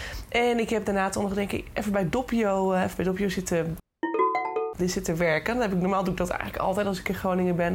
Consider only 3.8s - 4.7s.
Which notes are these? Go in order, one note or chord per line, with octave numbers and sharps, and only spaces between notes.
E4
A4
F#4
F#5
A5
A4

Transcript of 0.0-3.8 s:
En ik heb daarna toch nog denk ik even bij Doppio, even bij Doppio zitten,